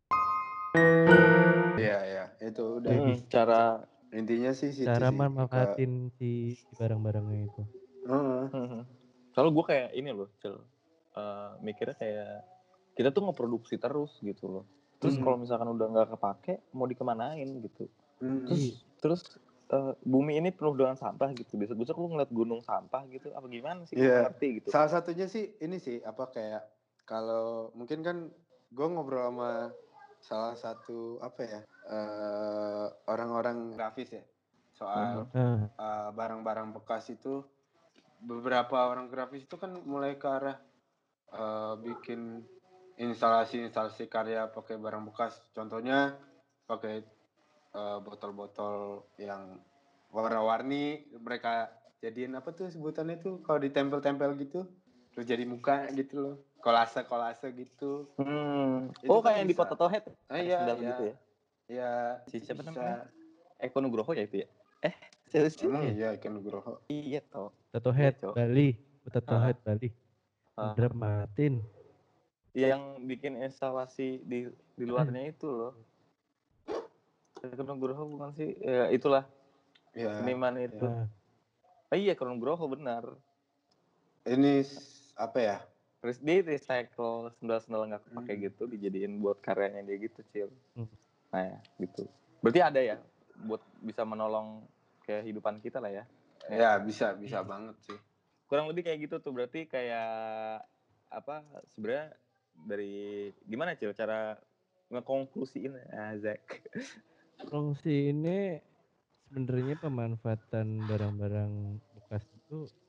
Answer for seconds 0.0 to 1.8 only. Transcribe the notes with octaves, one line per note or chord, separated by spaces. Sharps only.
C6 D#6
E3 A#6
F3 A#4 F#6